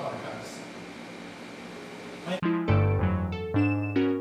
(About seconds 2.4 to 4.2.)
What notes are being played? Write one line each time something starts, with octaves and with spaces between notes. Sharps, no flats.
F3 G#3 E4
G1 G2 D3 A3 A4 D7
F2 E3 F#3
A4
G#2 D4 E7
B3 C#4 F#4 A#4